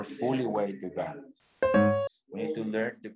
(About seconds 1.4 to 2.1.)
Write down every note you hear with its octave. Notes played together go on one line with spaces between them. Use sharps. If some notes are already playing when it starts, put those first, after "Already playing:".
C5
G#2 C#5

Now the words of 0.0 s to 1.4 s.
fully way to God.